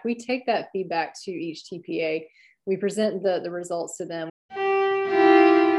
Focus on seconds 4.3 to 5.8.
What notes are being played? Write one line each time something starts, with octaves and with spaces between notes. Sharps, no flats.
G4
E4 F4 G4